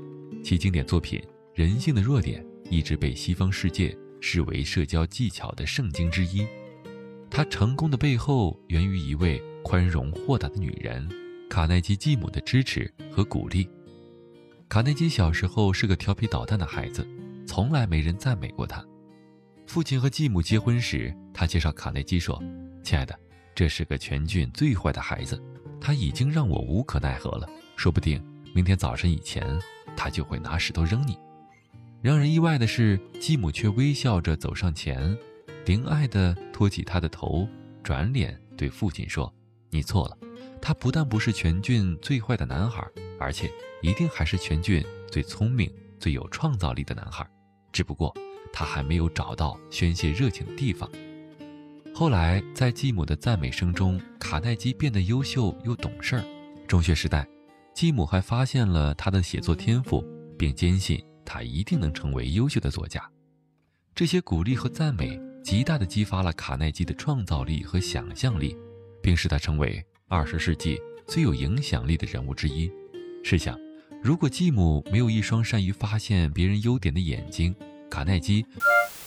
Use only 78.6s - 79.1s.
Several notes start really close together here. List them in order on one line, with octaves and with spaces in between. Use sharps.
F6 D5 F5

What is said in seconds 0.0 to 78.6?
其经典作品《人性的弱点》一直被西方世界视为社交技巧的圣经之一。他成功的背后源于一位宽容豁达的女人——卡耐基继母的支持和鼓励。卡内基小时候是个调皮捣蛋的孩子，从来没人赞美过他。父亲和继母结婚时，他介绍卡耐基说：“亲爱的，这是个全郡最坏的孩子，他已经让我无可奈何了。说不定明天早晨以前，他就会拿石头扔你。”让人意外的是，继母却微笑着走上前，怜爱地托起他的头，转脸对父亲说：“你错了，他不但不是全郡最坏的男孩，而且一定还是全郡最聪明、最有创造力的男孩，只不过他还没有找到宣泄热情的地方。”后来，在继母的赞美声中，卡耐基变得优秀又懂事儿。中学时代，继母还发现了他的写作天赋，并坚信。他一定能成为优秀的作家。这些鼓励和赞美，极大地激发了卡耐基的创造力和想象力，并使他成为二十世纪最有影响力的人物之一。试想，如果继母没有一双善于发现别人优点的眼睛，卡耐基